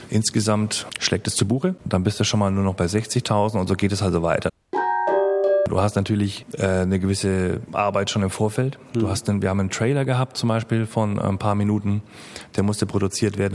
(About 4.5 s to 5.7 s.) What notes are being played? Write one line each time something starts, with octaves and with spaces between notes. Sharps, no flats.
F#4 G#5 A#5 G6
F#4 G4 D5 D#5
D5